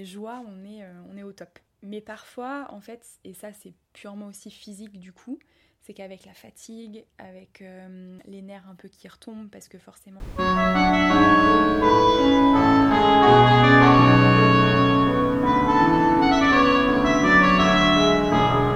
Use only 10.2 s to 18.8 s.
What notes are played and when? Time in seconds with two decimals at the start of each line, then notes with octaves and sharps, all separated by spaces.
10.38 F#3 C#5
10.57 E5
10.74 D4 F#5
10.93 E5
11.10 G#2 C#5
11.47 A3
11.82 A2 B4
12.18 C#4
12.54 A1 A4
12.90 G#3 G#4
13.22 F#4
13.26 B2 G#4
13.45 G#4
13.62 C#4 D5
13.81 F#4 A4 C#5
13.98 B1
14.35 A3
14.71 C#3
15.07 B3
15.43 D2 B4
15.67 A4
15.80 E3
15.92 A4
16.16 C#3
16.22 F#5
16.31 E5
16.42 D5
16.52 B3 C#5
16.88 D2
17.05 E5
17.23 F#3 D5
17.42 C#5
17.59 D2 E5
17.96 G#3
18.32 E1 G#4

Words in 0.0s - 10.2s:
joie, on est, euh, on est au top. Mais parfois, en fait, et ça c'est purement aussi physique du coup, c'est qu'avec la fatigue, avec euh, les nerfs un peu qui retombent, parce que forcément